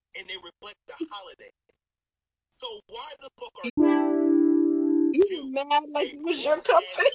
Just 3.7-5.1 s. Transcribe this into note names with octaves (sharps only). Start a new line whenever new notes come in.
D4 E4 G4